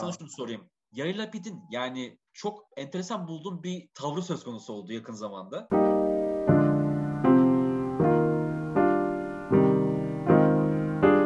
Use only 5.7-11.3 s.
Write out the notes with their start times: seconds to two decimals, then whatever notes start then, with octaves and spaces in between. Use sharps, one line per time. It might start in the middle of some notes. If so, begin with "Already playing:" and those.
5.71 G3 A#3 D#4 G4
6.47 D3 F3 G#3 D4
7.24 C3 F3 C4 G4
8.00 D#3 A#3 F4
8.75 G3 D4 F4
9.50 C3 D#3 G3
10.26 D#3 G#3 C4 F4
11.02 G3 D4 F4 G#4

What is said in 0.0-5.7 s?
sana şunu sorayım. Yair Lapid'in yani çok enteresan bulduğum bir tavrı söz konusu oldu yakın zamanda.